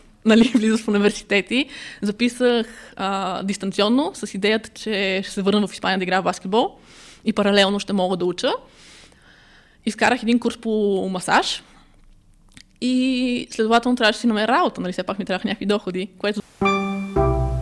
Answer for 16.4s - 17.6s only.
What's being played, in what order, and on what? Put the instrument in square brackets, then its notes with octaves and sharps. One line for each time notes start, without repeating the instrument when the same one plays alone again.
[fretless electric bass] G3 [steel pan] G4 D6
[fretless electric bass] B1 C3 [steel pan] E4 G4